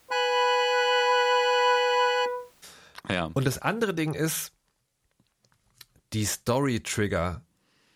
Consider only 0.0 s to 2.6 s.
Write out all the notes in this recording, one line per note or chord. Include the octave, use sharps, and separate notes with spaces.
B4 G#5 B5 F#6